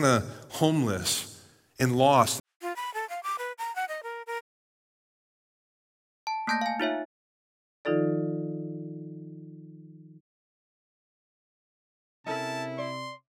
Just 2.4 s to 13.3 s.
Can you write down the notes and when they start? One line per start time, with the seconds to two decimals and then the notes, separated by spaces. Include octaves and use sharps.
2.62 F4
2.76 B5
2.94 A4
3.09 F5
3.23 D6
3.39 B4
3.58 A#5
3.76 F#5
3.88 D#5
4.03 A#4
4.27 A#4
6.27 A5
6.47 A3 A#3 A5 G6 A#6
6.61 F5 G#5
6.80 D#4 F4 C#5 E5
7.85 D#3 F3 D#4 F4 A4 D5
12.27 C3 C#4 E4 A4 A#4 A5
12.78 D5 C6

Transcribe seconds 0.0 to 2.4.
of homeless and lost